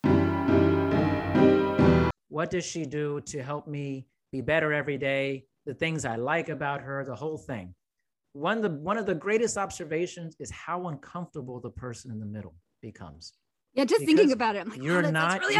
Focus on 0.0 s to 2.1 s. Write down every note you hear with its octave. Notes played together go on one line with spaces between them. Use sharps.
F#2 E3 G3
F#2 E3 G3 D#4 G4
A1 G2 D#3
D#3 G3 C4 D#4 G4
E2 B2 G3 B3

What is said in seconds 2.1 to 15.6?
What does she do to help me be better every day? The things I like about her, the whole thing. One of the one of the greatest observations is how uncomfortable the person in the middle becomes. Yeah, just Because thinking about it, I'm like, you're oh, that's, not that's really to